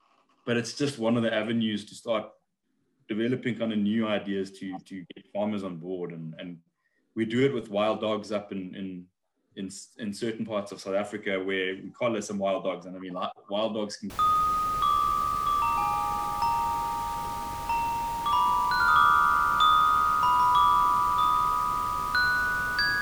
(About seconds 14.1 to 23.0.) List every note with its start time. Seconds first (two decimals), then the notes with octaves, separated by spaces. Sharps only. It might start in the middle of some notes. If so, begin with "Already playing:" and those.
14.19 D#6
14.82 D6
15.46 D6
15.62 A#5
15.78 G#5
16.42 A#5
17.69 A#5
18.26 D6
18.33 B5
18.71 F#6
18.80 F6
18.88 D#6
18.96 D6
19.60 D#6
20.23 B5
20.40 B5
20.55 D6
21.18 D#6
22.15 F#6
22.79 G#6